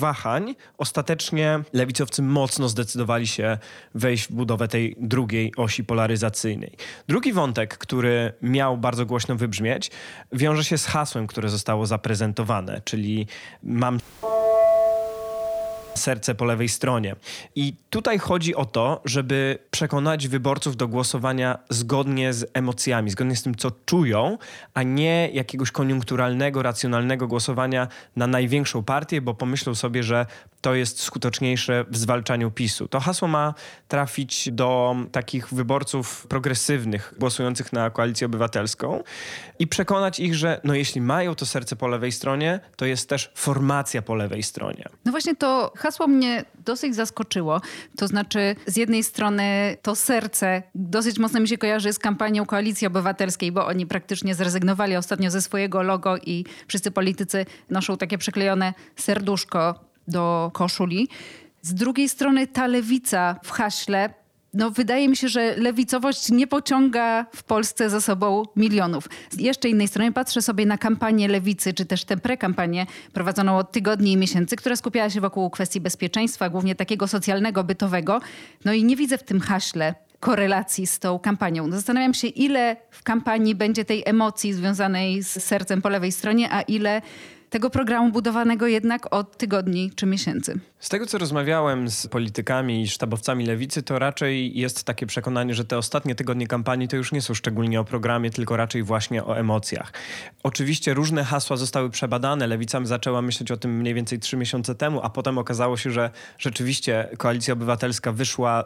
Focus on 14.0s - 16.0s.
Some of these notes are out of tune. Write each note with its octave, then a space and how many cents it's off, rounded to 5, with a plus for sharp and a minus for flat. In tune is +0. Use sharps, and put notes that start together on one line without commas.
A3 +10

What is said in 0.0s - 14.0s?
wahań ostatecznie ostatecznie lewicowcy mocno zdecydowali się wejść w budowę tej drugiej osi polaryzacyjnej. Drugi wątek, który miał bardzo głośno wybrzmieć, wiąże się z hasłem, które zostało zaprezentowane, czyli mam